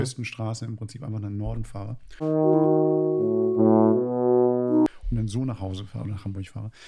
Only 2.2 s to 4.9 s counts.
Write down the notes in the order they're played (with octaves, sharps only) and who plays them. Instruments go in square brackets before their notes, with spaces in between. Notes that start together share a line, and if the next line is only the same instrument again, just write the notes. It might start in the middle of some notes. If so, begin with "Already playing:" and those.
Already playing: [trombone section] D#3
[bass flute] F#4
E4
F#4
[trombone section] A2
A2
B2
[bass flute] D#4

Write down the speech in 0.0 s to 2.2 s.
Küstenstraße im Prinzip einfach nach den Norden fahre